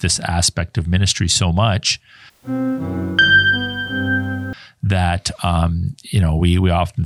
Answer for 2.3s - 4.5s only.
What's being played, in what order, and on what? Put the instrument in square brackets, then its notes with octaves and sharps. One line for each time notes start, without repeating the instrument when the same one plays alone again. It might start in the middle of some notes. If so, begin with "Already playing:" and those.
[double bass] B2 C4
F#2 E3
[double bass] G1 [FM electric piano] G6
[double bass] B3
G2 C4